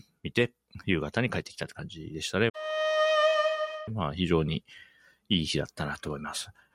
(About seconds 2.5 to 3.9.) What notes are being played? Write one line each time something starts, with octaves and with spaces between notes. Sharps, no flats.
D#5